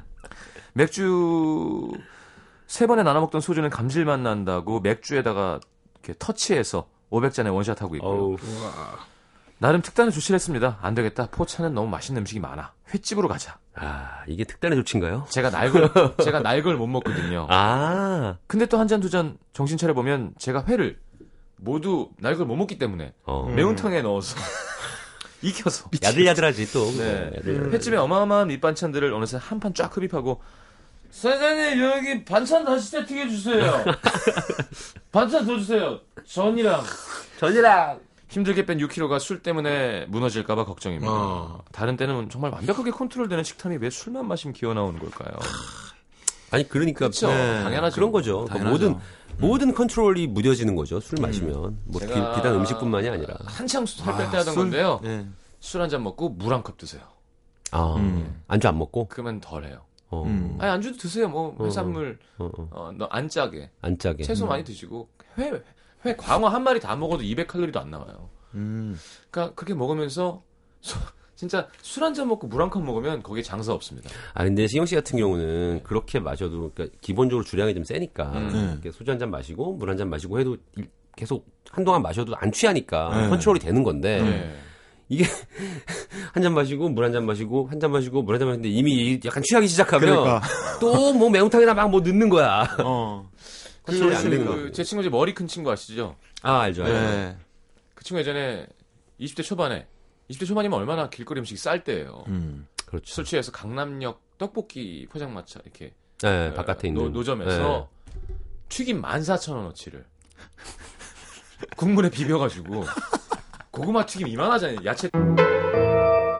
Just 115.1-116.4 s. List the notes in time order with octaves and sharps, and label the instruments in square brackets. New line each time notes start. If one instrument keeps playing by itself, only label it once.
[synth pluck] F#2 E3
A4 B4 C5
[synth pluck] E2 A2 [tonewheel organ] A#4 E5 D6